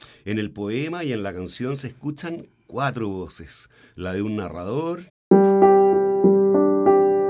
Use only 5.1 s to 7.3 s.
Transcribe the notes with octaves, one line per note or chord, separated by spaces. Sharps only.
G3
G4
G4
G3
D4
G4